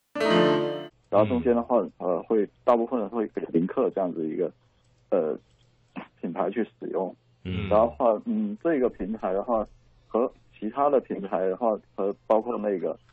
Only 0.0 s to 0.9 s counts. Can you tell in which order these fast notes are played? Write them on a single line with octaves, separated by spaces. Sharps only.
D4 A3 D#4 F3 D3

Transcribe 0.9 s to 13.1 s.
然后中间的话，呃，会大部分人会给林克这样子一个呃品牌去使用。嗯然后的话，嗯，这个平台的话和其他的平台的话，和包括那个